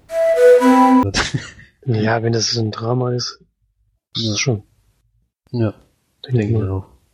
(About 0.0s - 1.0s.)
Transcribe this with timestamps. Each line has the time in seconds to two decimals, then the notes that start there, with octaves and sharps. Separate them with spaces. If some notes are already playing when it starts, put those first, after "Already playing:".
0.11 E5
0.36 B4
0.60 C4 B5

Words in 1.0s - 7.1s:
wird. Ja, wenn das ein Drama ist, ist Ja. schon. ja. Denke ich auch.